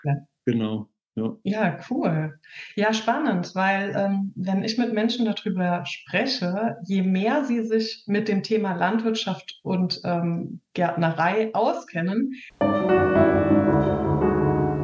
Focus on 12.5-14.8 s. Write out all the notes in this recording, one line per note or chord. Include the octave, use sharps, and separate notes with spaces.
G#2 D5
F#3
F#4
G#1
G#1 E4
G#1
G#2
D2
D2
D2
G#3 F#4
D3
D3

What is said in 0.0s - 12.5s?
ja. genau. Ja. ja, cool. Ja, spannend, weil ähm, wenn ich mit Menschen darüber spreche, je mehr sie sich mit dem Thema Landwirtschaft und ähm, Gärtnerei auskennen,